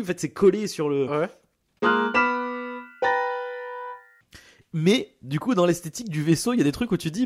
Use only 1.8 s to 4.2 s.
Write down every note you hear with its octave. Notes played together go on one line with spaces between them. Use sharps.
G#3 A#3 C6 D#6 F6 F#6
B3 B5 D6 F6 B6 E7
B4 G5 A#5 B5 A6 A#6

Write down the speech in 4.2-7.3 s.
Mais du coup, dans l'esthétique du vaisseau, il y a des trucs où tu dis,